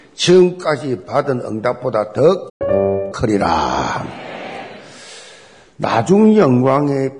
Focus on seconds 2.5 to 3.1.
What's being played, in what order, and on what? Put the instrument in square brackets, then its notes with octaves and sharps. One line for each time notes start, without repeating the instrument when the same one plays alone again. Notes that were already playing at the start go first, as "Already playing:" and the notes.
[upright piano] C#5
[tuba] G2 [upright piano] D5